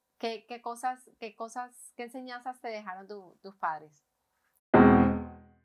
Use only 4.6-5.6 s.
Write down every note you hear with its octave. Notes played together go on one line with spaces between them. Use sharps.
E2 B2 G#3 C4